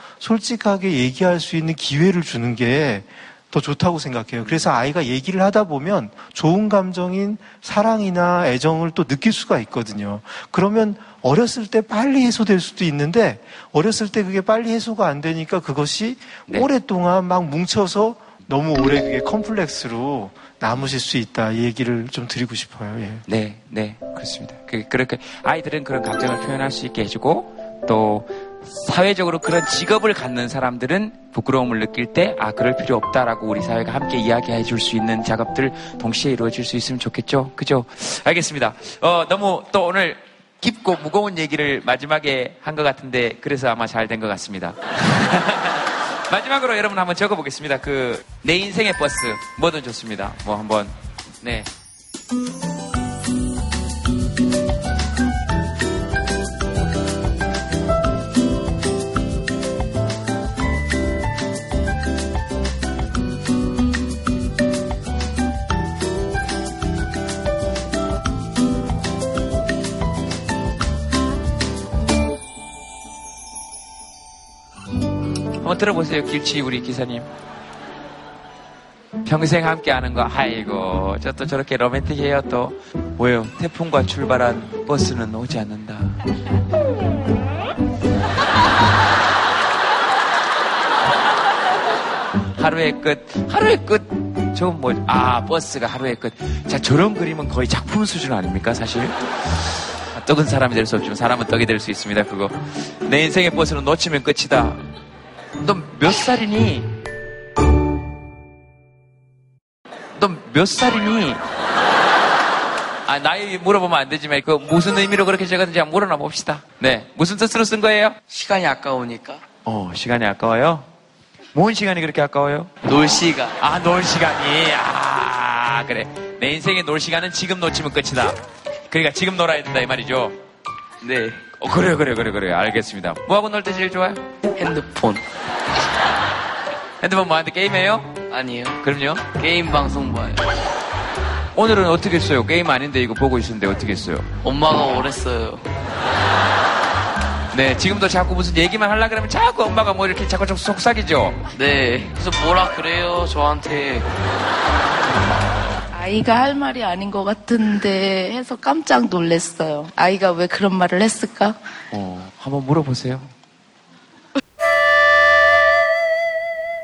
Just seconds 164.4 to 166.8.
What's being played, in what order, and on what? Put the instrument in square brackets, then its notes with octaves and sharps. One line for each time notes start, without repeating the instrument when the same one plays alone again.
[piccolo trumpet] D5 [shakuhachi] E5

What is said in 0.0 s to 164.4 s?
솔직하게 얘기할 수 있는 기회를 주는 게 더 좋다고 생각해요. 그래서 아이가 얘기를 하다 보면 좋은 감정인 사랑이나 애정을 또 느낄 수가 있거든요. 그러면 어렸을 때 빨리 해소될 수도 있는데 어렸을 때 그게 빨리 해소가 안 되니까 그것이 오랫동안 막 뭉쳐서 너무 오래 그게 컴플렉스로 남으실 수 있다. 이 얘기를 좀 드리고 싶어요. 예. 네, 네, 그렇습니다. 그, 그렇게 아이들은 그런 감정을 표현할 수 있게 해주고 또 사회적으로 그런 직업을 갖는 사람들은 부끄러움을 느낄 때, 아, 그럴 필요 없다라고 우리 사회가 함께 이야기해 줄 수 있는 작업들 동시에 이루어질 수 있으면 좋겠죠? 그죠? 알겠습니다. 어, 너무 또 오늘 깊고 무거운 얘기를 마지막에 한 것 같은데, 그래서 아마 잘 된 것 같습니다. 마지막으로 여러분 한번 적어보겠습니다. 그, 내 인생의 버스, 뭐든 좋습니다. 뭐 한번, 네. 한번 들어보세요. 길치 우리 기사님. 평생 함께 하는 거, 아이고, 저 또 저렇게 로맨틱해요, 또. 뭐요? 태풍과 출발한 버스는 오지 않는다. 하루의 끝, 하루의 끝. 저건 뭐, 아, 버스가 하루의 끝. 자, 저런 그림은 거의 작품 수준 아닙니까, 사실? 아, 떡은 사람이 될 수 없지만 사람은 떡이 될 수 있습니다, 그거. 내 인생의 버스는 놓치면 끝이다. 너 몇 살이니? 너 몇 살이니? 아, 나이 물어보면 안 되지만, 그 무슨 의미로 그렇게 적었는지 한번 물어나 봅시다. 네. 무슨 뜻으로 쓴 거예요? 시간이 아까우니까. 어, 시간이 아까워요? 뭔 시간이 그렇게 아까워요? 놀 시간. 아, 놀 시간이. 아, 그래. 내 인생의 놀 시간은 지금 놓치면 끝이다. 그러니까 지금 놀아야 된다, 이 말이죠. 네. 어, 그래요, 그래요, 그래요, 그래요. 알겠습니다. 뭐하고 놀 때 제일 좋아요? 핸드폰. 핸드폰 뭐하는데 게임해요? 아니에요. 그럼요? 게임 방송 봐요. 오늘은 어떻게 했어요? 게임 아닌데 이거 보고 있었는데 어떻게 했어요? 엄마가 오랬어요. 네, 지금도 자꾸 무슨 얘기만 하려 그러면 자꾸 엄마가 뭐 이렇게 자꾸 좀 속삭이죠? 네. 그래서 뭐라 그래요, 저한테. 아이가 할 말이 아닌 것 같은데 해서 깜짝 놀랐어요. 아이가 왜 그런 말을 했을까? 어, 한번 물어보세요.